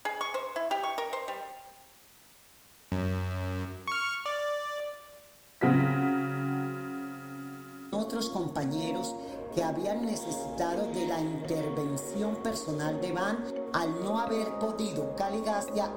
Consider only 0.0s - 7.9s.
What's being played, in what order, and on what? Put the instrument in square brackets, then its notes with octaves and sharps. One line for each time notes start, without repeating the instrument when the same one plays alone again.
[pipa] G#4
C#6
C5
E4
G4
C#6
A#4
C5
G3
[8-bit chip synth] F#2
C#6 F6
D5
[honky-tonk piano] C#3 F#3 C4 F#4 B6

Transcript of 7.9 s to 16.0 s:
otros compañeros que habían necesitado de la intervención personal de Van al no haber podido Caligastia